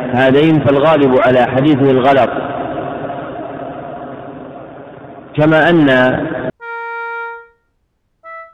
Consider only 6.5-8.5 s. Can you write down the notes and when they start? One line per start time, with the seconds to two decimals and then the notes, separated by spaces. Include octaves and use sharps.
6.62 A#4
8.25 E5